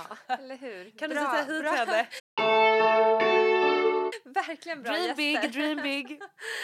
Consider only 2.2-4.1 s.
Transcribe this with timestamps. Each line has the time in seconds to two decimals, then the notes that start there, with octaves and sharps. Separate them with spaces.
2.39 A3 A4
2.80 A3
3.21 F#4 A4
3.62 D4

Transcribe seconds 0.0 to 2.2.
Eller hur? Kan du sätta hit henne?